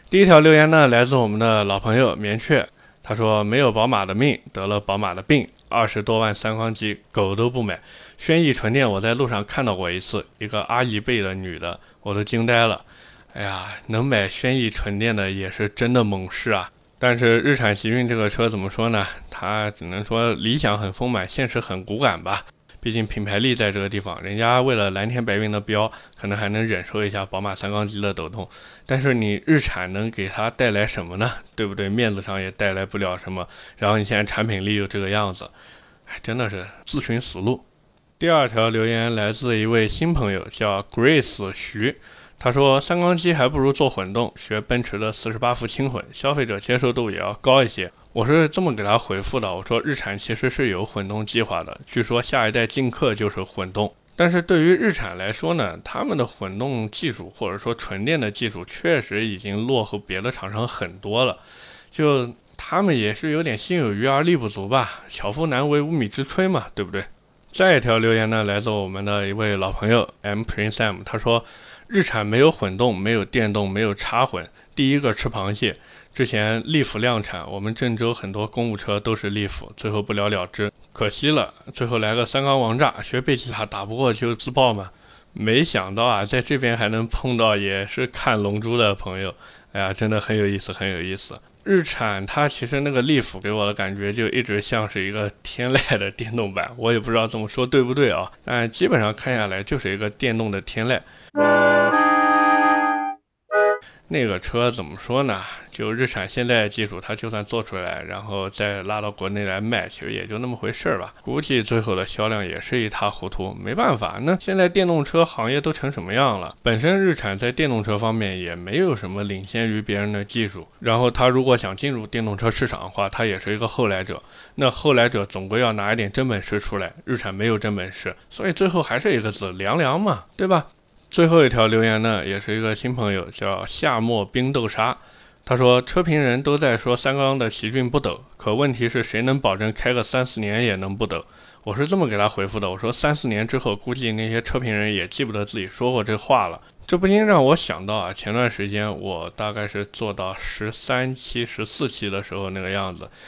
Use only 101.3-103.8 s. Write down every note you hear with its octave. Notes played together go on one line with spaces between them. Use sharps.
E2 A#2 G#3 D4
C4 D4 D#4 G#4 D#5 G5
G#4 B4 D#5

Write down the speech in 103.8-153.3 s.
那个车怎么说呢？就日产现在技术，它就算做出来，然后再拉到国内来卖，其实也就那么回事儿吧。估计最后的销量也是一塌糊涂。没办法，那现在电动车行业都成什么样了？本身日产在电动车方面也没有什么领先于别人的技术。然后它如果想进入电动车市场的话，它也是一个后来者。那后来者总归要拿一点真本事出来。日产没有真本事，所以最后还是一个字：凉凉嘛，对吧？最后一条留言呢，也是一个新朋友，叫夏末冰豆沙。他说：“车评人都在说三缸的奇骏不抖，可问题是谁能保证开个三四年也能不抖？”我是这么给他回复的：“我说三四年之后，估计那些车评人也记不得自己说过这话了。”这不禁让我想到啊，前段时间我大概是做到十三期、十四期的时候那个样子，